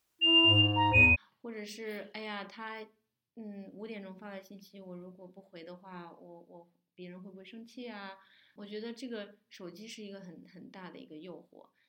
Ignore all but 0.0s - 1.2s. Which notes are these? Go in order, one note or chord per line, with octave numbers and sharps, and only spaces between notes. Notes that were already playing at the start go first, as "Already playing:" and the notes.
E4 F7
G#2
A#5
E2 D#7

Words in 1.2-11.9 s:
或者是哎呀他嗯五点钟发的信息，我如果不回的话，我我别人会不会生气啊？我觉得这个手机是一个很很大的一个诱惑。